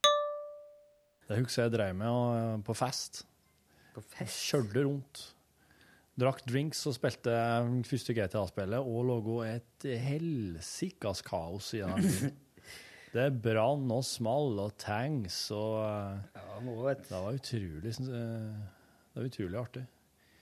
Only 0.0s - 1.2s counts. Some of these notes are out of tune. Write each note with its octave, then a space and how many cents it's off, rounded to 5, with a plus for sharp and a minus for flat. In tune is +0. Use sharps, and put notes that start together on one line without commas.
D5 +0 D6 +0